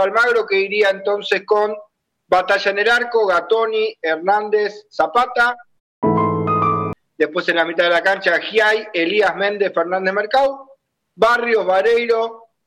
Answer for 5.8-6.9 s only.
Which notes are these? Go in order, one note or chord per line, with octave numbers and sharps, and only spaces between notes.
G#2 E3 A3 B5
C6
D#6
D6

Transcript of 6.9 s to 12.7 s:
Después en la mitad de la cancha, Giai, Elías Méndez, Fernández Mercado, Barrios, Vareiro